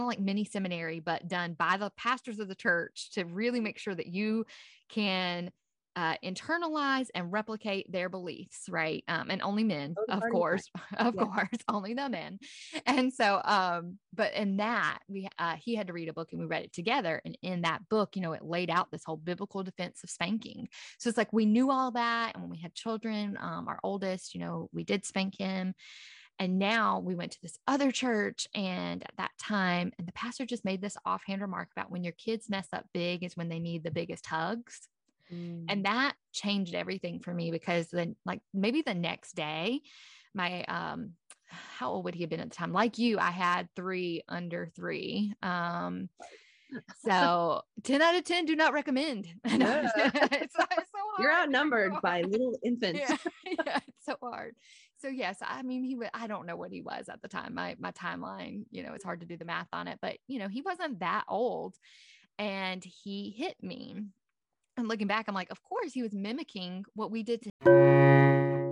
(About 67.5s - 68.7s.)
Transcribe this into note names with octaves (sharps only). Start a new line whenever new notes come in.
C#3 F4 C#5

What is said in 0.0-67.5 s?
of like mini seminary, but done by the pastors of the church to really make sure that you can uh, internalize and replicate their beliefs, right? Um, and only men, of course, of yeah. course, only the men. And so, um, but in that, we uh, he had to read a book and we read it together. And in that book, you know, it laid out this whole biblical defense of spanking. So it's like we knew all that, and when we had children, um, our oldest, you know, we did spank him. And now we went to this other church, and at that time, and the pastor just made this offhand remark about when your kids mess up big is when they need the biggest hugs. Mm. And that changed everything for me because then, like, maybe the next day, my, um, how old would he have been at the time? Like you, I had three under three. Um, so 10 out of 10 do not recommend. Yeah. it's, it's so You're outnumbered by little infants. Yeah. yeah, it's so hard. So yes, I mean he was I don't know what he was at the time. My my timeline, you know, it's hard to do the math on it, but you know, he wasn't that old and he hit me. And looking back, I'm like, of course he was mimicking what we did to